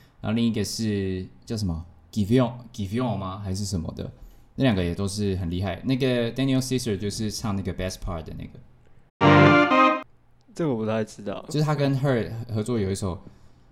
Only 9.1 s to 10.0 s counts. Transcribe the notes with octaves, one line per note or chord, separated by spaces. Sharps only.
G2 D3 F3 A#3
D4 F4
C4 D#4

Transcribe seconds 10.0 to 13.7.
这个我不太知道。就是他跟 Her 合作有一首，